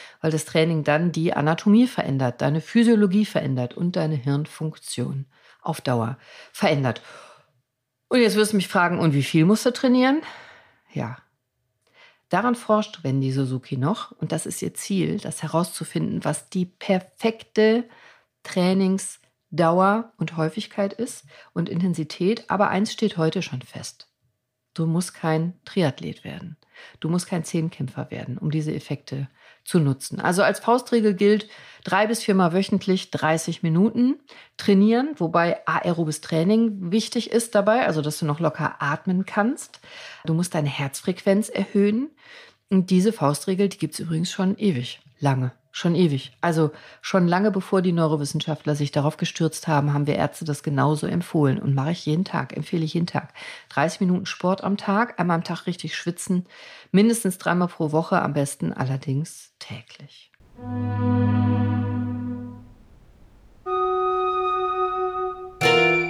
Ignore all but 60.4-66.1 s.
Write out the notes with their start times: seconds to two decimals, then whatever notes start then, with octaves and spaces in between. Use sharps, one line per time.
60.56 G#2 B3
63.66 F#4 D#6
65.61 E3 F4 A#4 F#5 D7